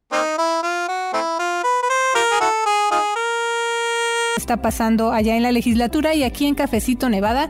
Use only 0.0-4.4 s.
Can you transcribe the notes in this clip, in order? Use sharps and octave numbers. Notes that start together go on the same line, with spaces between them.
A#3 C4 D#4
E4
F4
F#4
A3 C4 E4
F4
B4
B4
C5
F4 G4 A#4
G#4
E4 F#4 A4
G#4
D#4 F4 G#4
A#4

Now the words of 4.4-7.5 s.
está pasando allá en la legislatura y aquí en Cafecito Nevada.